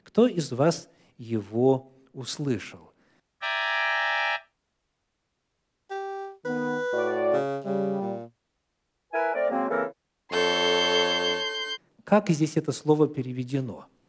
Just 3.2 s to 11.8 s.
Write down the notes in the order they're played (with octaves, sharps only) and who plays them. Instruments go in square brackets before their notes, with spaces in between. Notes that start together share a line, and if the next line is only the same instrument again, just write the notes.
[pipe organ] D5 E5 G5 G#5 A#5
[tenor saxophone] G4
[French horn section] D#3 B3 [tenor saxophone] B4
[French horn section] A2 F#4 D5
[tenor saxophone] C#3
[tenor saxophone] C#3 [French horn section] G3
[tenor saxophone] A#2
[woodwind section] E4 A#4 B4 G#5
A3 C4 A#4 D5
C#3 F#3 G#3 A#3 C4
C#3 E3 A#3 C4 A4 A#4
[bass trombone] F2 [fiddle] A4 C#5 [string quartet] C6 G6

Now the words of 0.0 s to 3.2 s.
Кто из вас его услышал?